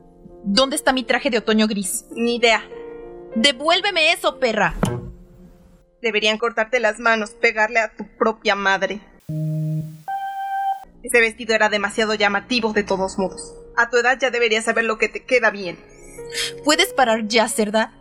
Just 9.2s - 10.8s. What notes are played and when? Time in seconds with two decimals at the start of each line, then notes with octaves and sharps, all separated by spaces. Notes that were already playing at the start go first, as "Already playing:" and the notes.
9.29 D#3
10.08 G5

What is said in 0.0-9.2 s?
¿Dónde está mi traje de otoño gris? Ni idea. Devuélveme eso, perra. Deberían cortarte las manos, pegarle a tu propia madre.